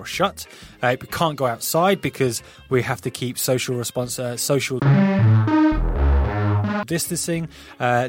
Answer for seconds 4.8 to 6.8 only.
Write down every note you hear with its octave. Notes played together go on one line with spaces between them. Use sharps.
C#3
G3
A2
D#4
E1
C#2
G#2
G#3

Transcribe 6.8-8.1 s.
distancing uh,